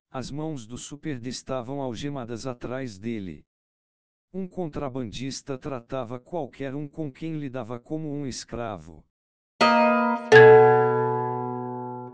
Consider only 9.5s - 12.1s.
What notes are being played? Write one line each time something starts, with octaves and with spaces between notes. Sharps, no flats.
A#3 B4 D#5
B2 A4 G#6